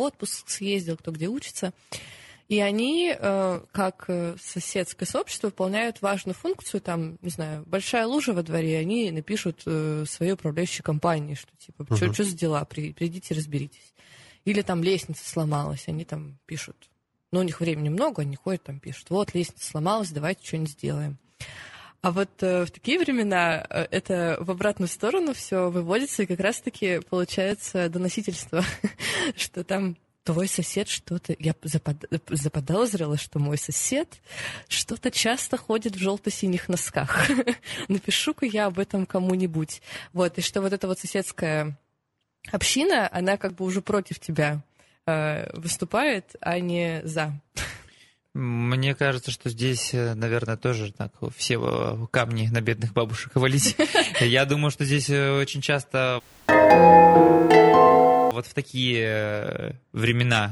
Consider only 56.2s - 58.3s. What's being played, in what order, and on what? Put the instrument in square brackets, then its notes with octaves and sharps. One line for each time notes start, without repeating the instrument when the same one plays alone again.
[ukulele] D#4 G#4 [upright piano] C5 D#5 A6 [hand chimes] E5
[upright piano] F2 [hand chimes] B4 [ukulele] G#5
[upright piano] E3 F4 A#4
[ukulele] A4 E5 [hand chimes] F#5
[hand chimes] C4 B4 [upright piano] C6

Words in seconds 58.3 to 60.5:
вот в такие времена,